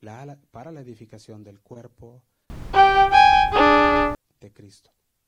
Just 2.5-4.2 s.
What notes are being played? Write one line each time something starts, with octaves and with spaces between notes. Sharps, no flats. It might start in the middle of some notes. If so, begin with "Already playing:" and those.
G4 G5
G5 G#5
D4 G#4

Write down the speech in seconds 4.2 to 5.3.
de Cristo